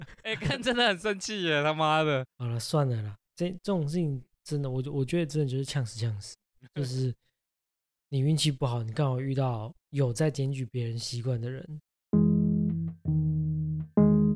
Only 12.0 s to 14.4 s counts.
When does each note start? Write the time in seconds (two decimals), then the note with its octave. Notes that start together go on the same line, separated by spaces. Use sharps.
12.13 F#2 E3 G#3
13.05 E2 D#3
13.97 E2 D#3 G#3